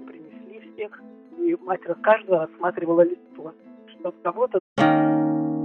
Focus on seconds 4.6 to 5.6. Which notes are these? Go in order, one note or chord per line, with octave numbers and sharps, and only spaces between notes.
D#3 A#3 C#4